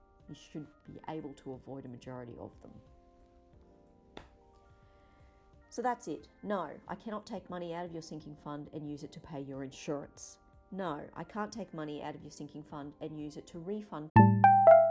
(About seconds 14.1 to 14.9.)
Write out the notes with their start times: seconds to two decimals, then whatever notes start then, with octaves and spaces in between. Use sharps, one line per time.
14.16 A2 G3 A5
14.44 G5
14.67 E5
14.71 F5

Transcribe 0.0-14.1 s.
you should be able to avoid a majority of them. So that's it. No, I cannot take money out of your sinking fund and use it to pay your insurance. No, I can't take money out of your sinking fund and use it to refund